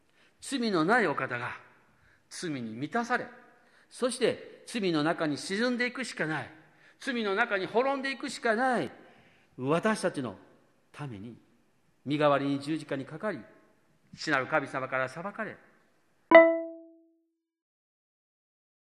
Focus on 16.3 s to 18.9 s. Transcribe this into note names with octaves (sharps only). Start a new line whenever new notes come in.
E4 E5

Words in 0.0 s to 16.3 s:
罪のないお方が罪に満たされ、そして罪の中に沈んでいくしかない。罪の中に滅んでいくしかない。私たちのために、身代わりに十字架にかかり、死なる神様から裁かれ、